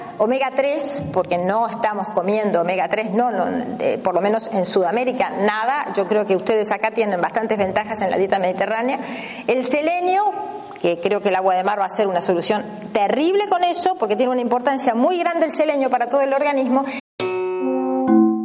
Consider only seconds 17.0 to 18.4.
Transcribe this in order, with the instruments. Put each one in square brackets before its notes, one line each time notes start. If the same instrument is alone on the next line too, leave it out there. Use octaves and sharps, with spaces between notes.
[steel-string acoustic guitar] F#3
[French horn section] C4
[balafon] A3 E4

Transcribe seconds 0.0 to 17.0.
omega 3, porque no estamos comiendo omega 3, no, eh, por lo menos en Sudamérica, nada, yo creo que ustedes acá tienen bastantes ventajas en la dieta mediterránea, el selenio, que creo que el agua de mar va a ser una solución terrible con eso, porque tiene una importancia muy grande el selenio para todo el organismo